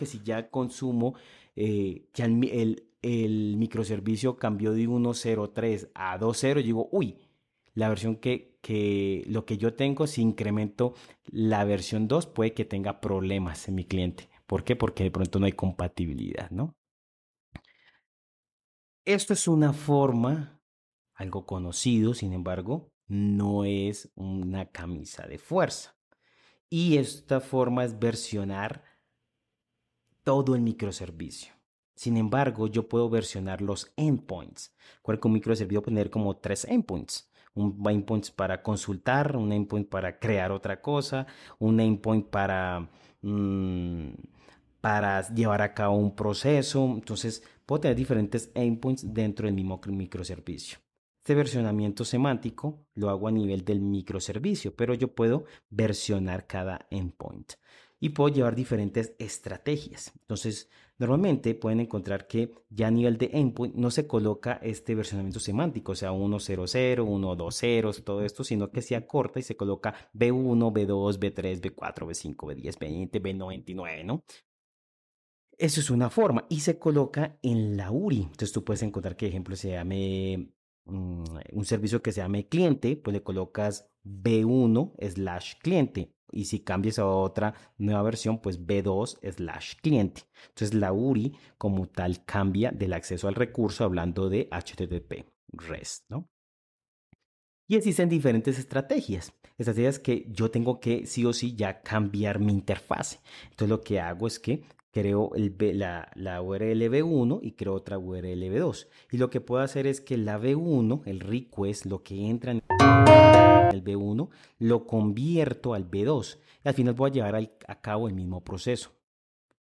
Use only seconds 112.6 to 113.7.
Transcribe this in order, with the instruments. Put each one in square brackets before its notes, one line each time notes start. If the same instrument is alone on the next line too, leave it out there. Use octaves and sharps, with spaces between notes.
[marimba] F#2
[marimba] A#2 [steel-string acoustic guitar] C#3
[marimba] G#2
[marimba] F#2 [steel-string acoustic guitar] D#4
[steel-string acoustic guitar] F3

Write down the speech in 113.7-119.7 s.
el B1, lo convierto al B2. Y al final voy a llevar a cabo el mismo proceso.